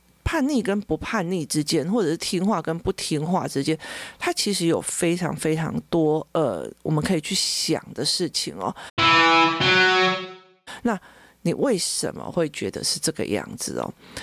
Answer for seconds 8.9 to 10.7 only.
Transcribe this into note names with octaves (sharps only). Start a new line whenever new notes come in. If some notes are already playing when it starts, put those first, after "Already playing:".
E3
F#3